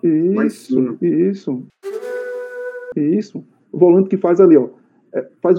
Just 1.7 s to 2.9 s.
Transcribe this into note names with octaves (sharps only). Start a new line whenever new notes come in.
G4
A4
B4